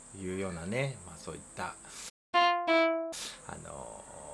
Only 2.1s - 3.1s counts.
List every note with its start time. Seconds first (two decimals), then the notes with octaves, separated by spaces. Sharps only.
2.34 F4
2.67 E4